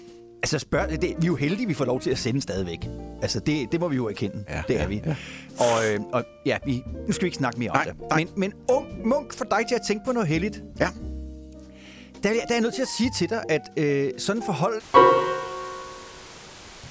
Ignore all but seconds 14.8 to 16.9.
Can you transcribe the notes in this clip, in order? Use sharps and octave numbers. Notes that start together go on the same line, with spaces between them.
F#4 A#4 C5 B5 C#6